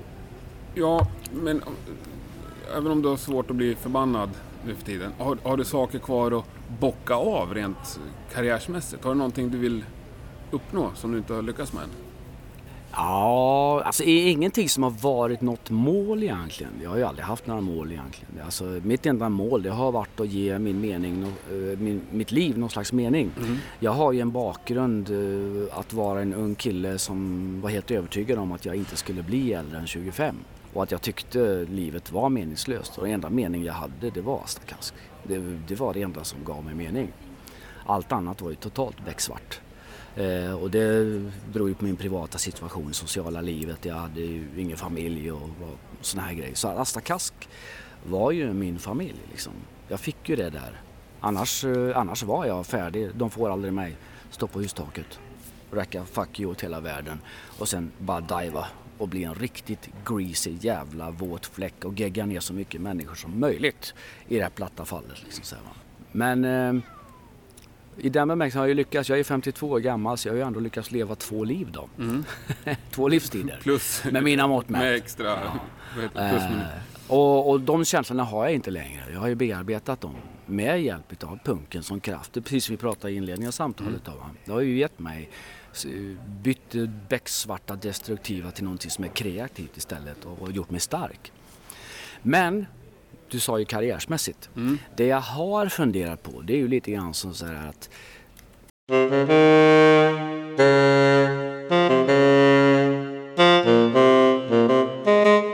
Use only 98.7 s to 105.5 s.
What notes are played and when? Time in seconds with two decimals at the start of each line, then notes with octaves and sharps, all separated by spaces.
98.91 C3
99.10 C#3
99.29 D#3
100.59 C#3
101.71 F3
101.89 C3
102.08 C#3
103.38 F3
103.66 A#2
103.94 C3
104.51 A#2
104.68 C3
105.07 G#3
105.25 G#3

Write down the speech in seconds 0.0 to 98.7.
Ja, men om- även om du har svårt att bli förbannad nu för tiden. Har, har du saker kvar att bocka av rent karriärsmässigt? Har du någonting du vill uppnå som du inte har lyckats med än? Ja, alltså det är ingenting som har varit något mål egentligen. Jag har ju aldrig haft några mål egentligen. Alltså, mitt enda mål det har varit att ge min mening, eh, min, mitt liv någon slags mening. Jag har ju en bakgrund eh, att vara en ung kille som var helt övertygad om att jag inte skulle bli äldre än 25. Och att jag tyckte livet var meningslöst. Och den enda mening jag hade det var Asta Kask. Det, det var det enda som gav mig mening. Allt annat var ju totalt becksvart. Eh, och det beror ju på min privata situation sociala livet. Jag hade ju ingen familj och, och såna här grejer. Så Asta Kask var ju min familj liksom. Jag fick ju det där. Annars, eh, annars var jag färdig. De får aldrig mig. Stå på hustaket. Räcka fuck you åt hela världen. Och sen bara diva och bli en riktigt greasy jävla våt fläck och gegga ner så mycket människor som möjligt i det här platta fallet. Liksom, säger man. Men eh, i den bemärkelsen har jag ju lyckats. Jag är 52 år gammal så jag har ju ändå lyckats leva två liv då. två livstider. Plus Med mina mått mätt. med extra... det? Plus. Eh, och, och de känslorna har jag inte längre. Jag har ju bearbetat dem med hjälp av punken som kraft. Det är precis som vi pratade i inledningen av samtalet. Mm. Då? Det har ju gett mig bytt becksvarta destruktiva till någonting som är kreativt istället och, och gjort mig stark. Men du sa ju karriärsmässigt. Mm. Det jag har funderat på det är ju lite grann som så här att